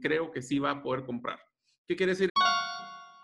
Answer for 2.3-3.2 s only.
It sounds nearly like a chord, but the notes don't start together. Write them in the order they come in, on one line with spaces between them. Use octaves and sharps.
C#6 F#5 F5